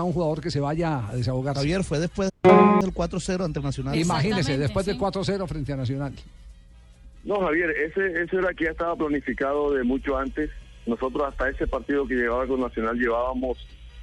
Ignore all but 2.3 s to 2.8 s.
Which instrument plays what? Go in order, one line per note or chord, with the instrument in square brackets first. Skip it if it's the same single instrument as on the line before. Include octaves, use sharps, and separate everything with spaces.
[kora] F#3 G#3